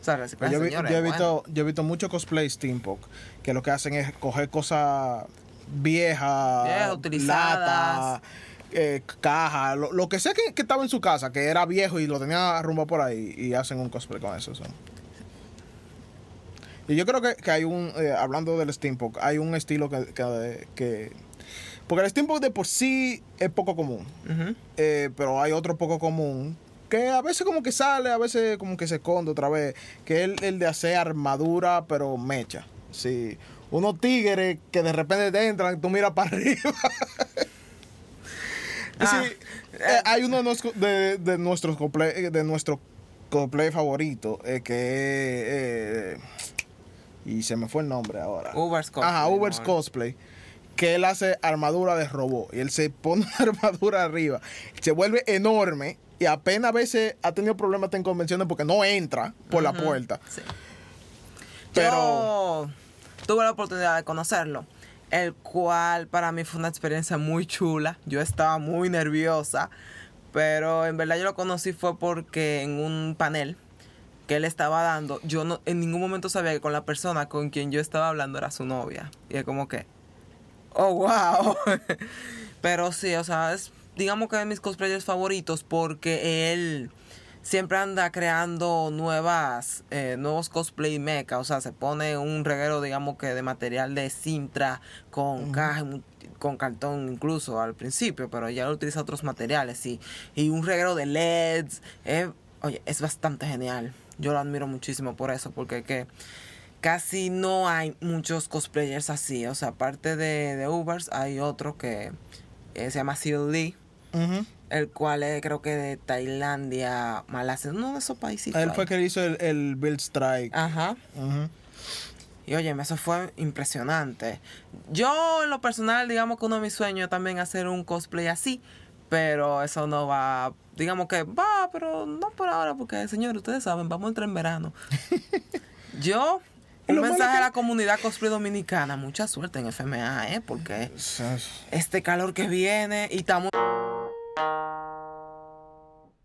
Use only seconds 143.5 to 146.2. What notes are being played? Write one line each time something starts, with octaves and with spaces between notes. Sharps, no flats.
A#2 F#3 A#4
D#3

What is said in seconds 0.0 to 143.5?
sea, reciclaje, yo, vi- señores, yo he bueno. visto, yo he visto mucho cosplay steampunk que lo que hacen es coger cosas viejas, utilizadas. lata, eh, caja, lo, lo que sea que, que estaba en su casa, que era viejo y lo tenía arrumbado por ahí y hacen un cosplay con eso. Y yo creo que, que hay un, eh, hablando del steampunk, hay un estilo que, que, que- porque el steampunk de por sí es poco común. Eh, pero hay otro poco común que a veces como que sale, a veces como que se esconde otra vez, que es el, el de hacer armadura pero mecha. Sí, unos tigres que de repente te entran, tú miras para arriba. Ah. Sí, eh, hay uno de, nuestros cosplay, de nuestro cosplay favorito eh, que eh, y se me fue el nombre ahora. Uber's Cosplay, Ajá, Uber's. Cosplay. Que él hace armadura de robot. Y él se pone una armadura arriba. Se vuelve enorme. Y apenas a veces ha tenido problemas en convenciones porque no entra por la puerta. Sí. Pero- Yo tuve la oportunidad de conocerlo, el cual para mí fue una experiencia muy chula. Yo estaba muy nerviosa, pero en verdad yo lo conocí fue porque en un panel que él estaba dando, yo no, en ningún momento sabía que con la persona con quien yo estaba hablando era su novia. Y es como que, oh, wow. Pero sí, o sea, es digamos que de mis cosplayers favoritos porque él siempre anda creando nuevas, eh, nuevos cosplay mecha. O sea, se pone un reguero, digamos que de material de Sintra con caja, con cartón incluso al principio, pero ya lo utiliza otros materiales y, y un reguero de LEDs. eh, oye, es bastante genial. Yo lo admiro muchísimo por eso, porque que casi no hay muchos cosplayers así. O sea, aparte de, de Ubers, hay otro que eh, se llama Seal Lee, Ujú. El cual es creo que de Tailandia, Malasia, uno de esos países. Él fue que hizo el, el Build Strike. Ajá. Ujú. Y oye, eso fue impresionante. Yo, en lo personal, digamos que uno de mis sueños es también hacer un cosplay así. Pero eso no va, digamos que va, pero no por ahora, porque señores, ustedes saben, vamos a entrar en verano. Yo, un lo mensaje que- a la comunidad cosplay dominicana, mucha suerte en FMA, ¿eh? Porque este calor que viene y estamos